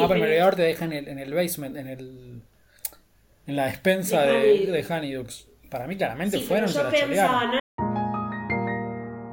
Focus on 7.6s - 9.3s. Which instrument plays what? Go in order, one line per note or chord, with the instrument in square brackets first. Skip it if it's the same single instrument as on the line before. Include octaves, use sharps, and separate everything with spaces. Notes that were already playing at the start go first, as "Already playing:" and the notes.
[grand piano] A#2 G#3 A#5
G#5
D#6
A#6
A#2 G3 A#3 C7
A#6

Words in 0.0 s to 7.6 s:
mapa merodeador te deja en el, en el basement, en el. en la despensa de, de, Honeydukes. Para mí, claramente fueron. Pero yo pensaba, ¿no